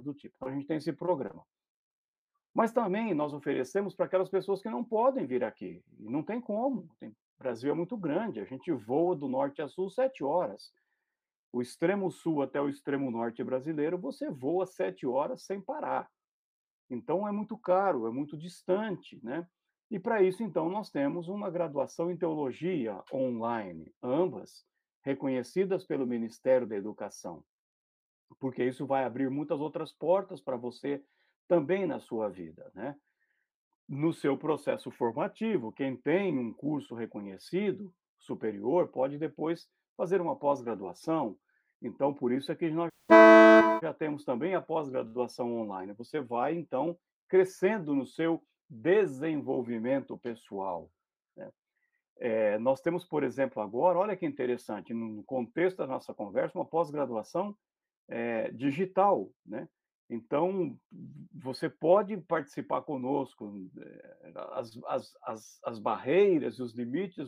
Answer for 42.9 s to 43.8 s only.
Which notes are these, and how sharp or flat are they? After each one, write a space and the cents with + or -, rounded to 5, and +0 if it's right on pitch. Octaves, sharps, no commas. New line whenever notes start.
A3 +0 E4 +0 D#5 +35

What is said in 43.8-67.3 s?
já temos também a pós-graduação online. Você vai, então, crescendo no seu desenvolvimento pessoal. Né? É, nós temos, por exemplo, agora, olha que interessante, no contexto da nossa conversa, uma pós-graduação é, digital, né? Então, você pode participar conosco, eh, as, as, as, as barreiras e os limites